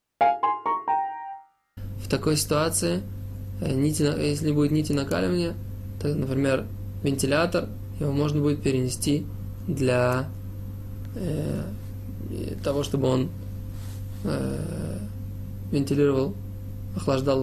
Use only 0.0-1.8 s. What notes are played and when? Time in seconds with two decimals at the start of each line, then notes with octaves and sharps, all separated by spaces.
0.21 F5 G#5
0.43 G#5 C6
0.66 A#5 C#6
0.88 G5 A#5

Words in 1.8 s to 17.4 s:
в такой ситуации, э, нити, если будет нити накаливания, то, например, вентилятор, его можно будет перенести для э, того, чтобы он э, вентилировал, охлаждал